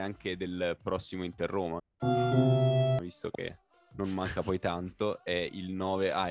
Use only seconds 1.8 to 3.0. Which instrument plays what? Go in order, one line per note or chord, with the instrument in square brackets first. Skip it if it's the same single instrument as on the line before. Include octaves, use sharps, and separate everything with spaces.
[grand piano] B2 [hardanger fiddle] F5
[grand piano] C3 [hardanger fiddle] E5